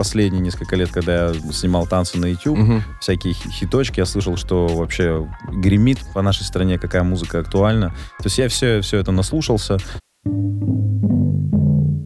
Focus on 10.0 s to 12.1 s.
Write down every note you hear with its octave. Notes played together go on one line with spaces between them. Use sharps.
G#2 D4
D4
G#2 C4
G#3
G2 D3 B3
F2 D3 G#3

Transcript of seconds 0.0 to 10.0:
последние несколько лет, когда я снимал танцы на YouTube, Мгм. всякие хи- хиточки, я слышал, что вообще гремит по нашей стране, какая музыка актуальна. То есть я все, все это наслушался,